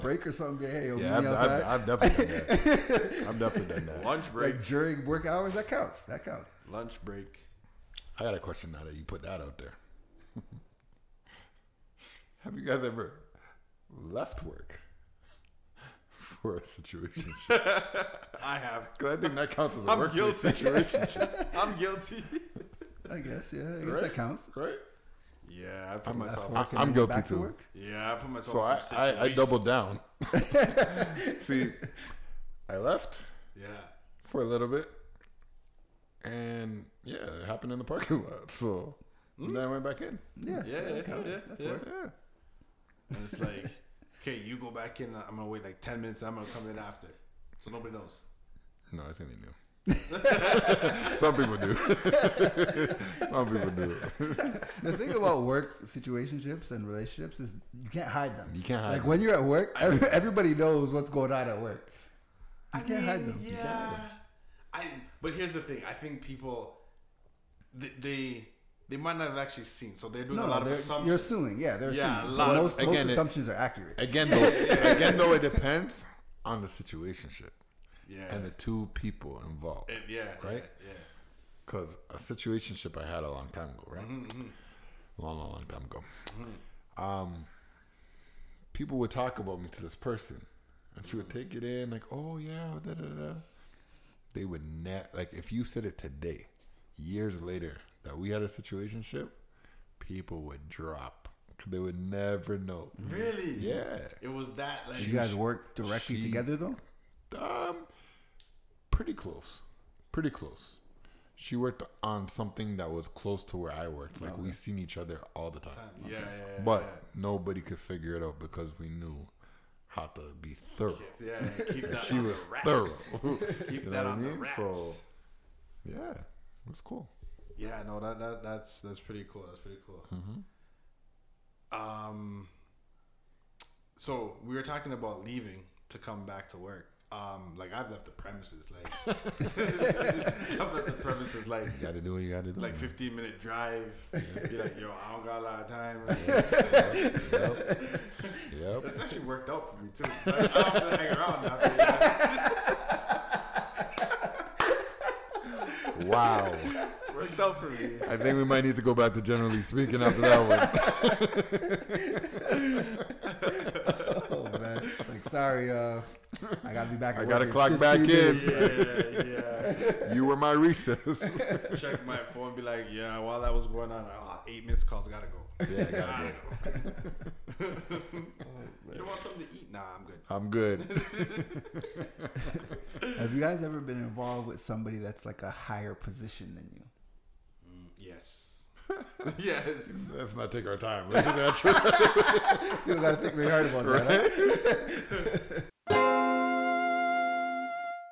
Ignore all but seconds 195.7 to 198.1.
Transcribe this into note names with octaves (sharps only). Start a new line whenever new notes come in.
C4 F4 G#4 F5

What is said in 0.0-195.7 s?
break or something. Hey, yo, Yeah, I've. I've, I've definitely done that. I've definitely done that. Lunch break. like during work hours, that counts. That counts. Lunch break. I got a question now that you put that out there. Have you guys ever left work for a situation? I have. Because I think that counts as a I'm workplace guilty. situation, I'm guilty. I guess. Yeah. I guess right? that counts. Right? Yeah, I put I'm- myself. Force I'm guilty back to too. work? yeah, I put myself. So I, in some I, I situations. doubled down. See, I left Yeah. for a little bit, and yeah, it happened in the parking lot. So Mm. then I went back in. Yeah, Yeah, yeah, that counts. yeah, That's yeah. work. Yeah. And it's like, okay, you go back in. I'm gonna wait like ten minutes. I'm gonna come in after, so nobody knows. No, I think they knew. Some people do. Some people do. The thing about work situationships and relationships is you can't hide them. You can't hide Like them. when you're at work, every, everybody knows what's going on at work. You I can't hide mean, them. You Yeah. I. But here's the thing. I think people, they, they, they might not have actually seen. So they're doing a lot of they're- assumptions. you're assuming. Yeah, they're Yeah, assuming. a lot But of- most, most again, it- assumptions are accurate. Again, though, again though, it depends on the situationship Yeah. and the two people involved. And- yeah. Right? Yeah. yeah. Because a situationship I had a long time ago, right? Mm-hmm, Long, long, long time ago. Um, people would talk about me to this person, and she would take it in like, "Oh yeah, da da da." They would net like if you said it today, years later that we had a situationship, people would drop. 'Cause They would never know. Really? Yeah. It was that like Did you guys work directly she- together though? Um, pretty close, pretty close. She worked on something that was close to where I worked. Like we seen each other all the time, Yeah, yeah, yeah. but nobody could figure it out because we knew how to be thorough. yeah, yeah, keep that She on was the wraps. thorough. Keep You know that what I on the mean? wraps. So- yeah, it was cool. Yeah, no, that, that that's that's pretty cool. That's pretty cool. Mm-hmm. Um, so we were talking about leaving to come back to work. Um, like I've left the premises, like I've left the premises, like You got to do what you got to do. like man. 15 minute drive. Be like, yo, I don't got a lot of time. Yep. That's actually worked out for me too. Like, I don't have to hang around now. Wow. Worked out for me. I think we might need to go back to generally speaking after that one. Oh man, like sorry, uh, I gotta be back. At I gotta clock 15 back in. minutes. Yeah, yeah. You were my recess. Check my phone, be like, yeah, while that was going on, oh, eight missed calls, gotta go. Yeah, I Gotta gotta go. you don't want something to eat? Nah, I'm good. I'm good. Have you guys ever been involved with somebody that's like a higher position than you? Yes. yes. Let's not take our time. Let's do that. You gotta think very hard about that. huh?